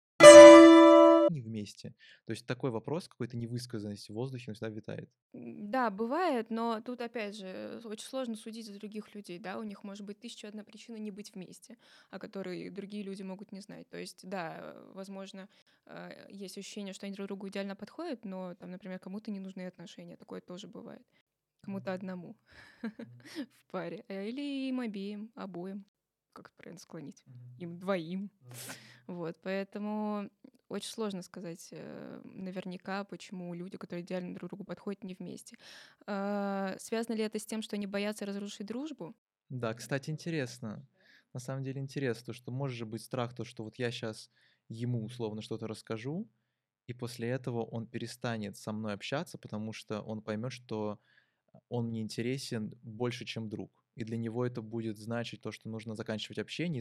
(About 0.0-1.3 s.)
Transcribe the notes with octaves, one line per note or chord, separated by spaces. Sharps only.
E4 D5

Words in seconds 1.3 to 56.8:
не вместе? То есть такой вопрос какой-то невысказанности в воздухе всегда витает. Да, бывает, но тут опять же очень сложно судить за других людей, да, у них может быть тысяча одна причина не быть вместе, о которой другие люди могут не знать. То есть, да, возможно, э, есть ощущение, что они друг другу идеально подходят, но там, например, кому-то не нужны отношения, такое тоже бывает кому-то одному в паре, э, или им обеим, обоим, как правильно склонить, им двоим. Вот, поэтому очень сложно сказать э, наверняка, почему люди, которые идеально друг другу подходят, не вместе. А, связано ли это с тем, что они боятся разрушить дружбу? Да, кстати, интересно. На самом деле интересно, то, что может же быть страх, то, что вот я сейчас ему условно что-то расскажу, и после этого он перестанет со мной общаться, потому что он поймет, что он мне интересен больше, чем друг. И для него это будет значить то, что нужно заканчивать общение.